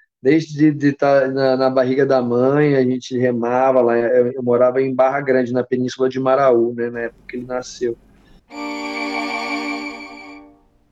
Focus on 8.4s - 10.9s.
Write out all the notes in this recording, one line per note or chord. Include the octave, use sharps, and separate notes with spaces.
A#3 D4 G4 C#6 C#7 D7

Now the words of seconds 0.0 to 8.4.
desde de estar tá na, na, barriga da mãe, a gente remava lá, eu, eu, morava em Barra Grande, na península de Maraú, né, na época que ele nasceu.